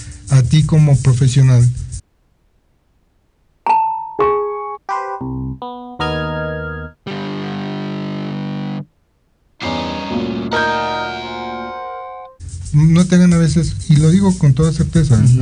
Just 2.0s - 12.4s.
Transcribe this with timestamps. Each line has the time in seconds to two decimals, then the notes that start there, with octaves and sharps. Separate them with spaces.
3.67 A5 A#5
4.19 G#4 C#6
4.89 G4 B4 C5
5.21 C2
5.62 B3
5.99 D#2 B3 A#4 D#5 F6 G#6
7.07 D3 G3
9.62 E2 G2 C#4 D#4 C7
10.10 D2 A#2
10.53 D#4 A#4 F#5 G#5 G6
11.24 C5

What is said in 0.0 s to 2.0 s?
a ti como profesional